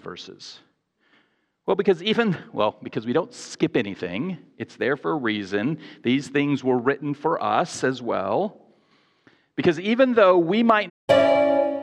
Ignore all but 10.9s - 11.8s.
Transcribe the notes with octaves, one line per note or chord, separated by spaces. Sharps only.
C#4 E4 D5